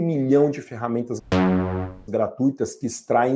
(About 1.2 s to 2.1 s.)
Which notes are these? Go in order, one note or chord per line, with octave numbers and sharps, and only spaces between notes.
F#2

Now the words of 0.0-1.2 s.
milhão de ferramentas